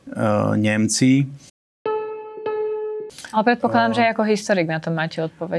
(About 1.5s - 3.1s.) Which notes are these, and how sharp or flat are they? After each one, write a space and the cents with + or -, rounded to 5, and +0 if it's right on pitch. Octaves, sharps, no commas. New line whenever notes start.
A4 -30
A4 -45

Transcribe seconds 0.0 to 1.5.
Nemci.